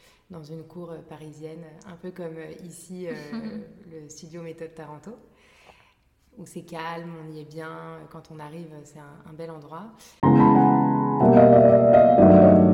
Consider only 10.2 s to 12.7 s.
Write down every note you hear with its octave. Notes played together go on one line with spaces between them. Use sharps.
C#3 E3 G#3 B3 A#5 C6
A5 B5
F#5 G#5
B2 G3 A#3 E5 F#5
D#5 F5
D5 E5
D5 E5
D#5 F5
G2 D#3 F#3 A3 D5 E5
C#5 D#5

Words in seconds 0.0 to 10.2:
dans une cour parisienne, un peu comme ici le studio Méthode Taranto où c'est calme, on y est bien. Quand on arrive, c'est un, bel endroit.